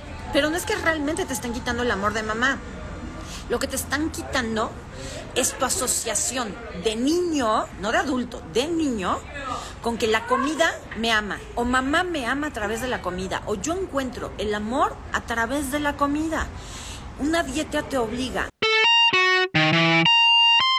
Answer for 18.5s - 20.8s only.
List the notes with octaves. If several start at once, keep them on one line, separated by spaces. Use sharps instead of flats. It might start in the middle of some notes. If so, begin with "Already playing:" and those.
A4
A#5
F#4
D#3
E3
A#5
C6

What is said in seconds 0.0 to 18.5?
Pero no es que realmente te estén quitando el amor de mamá. Lo que te están quitando es tu asociación de niño, no de adulto, de niño, con que la comida me ama, o mamá me ama a través de la comida, o yo encuentro el amor a través de la comida. Una dieta te obliga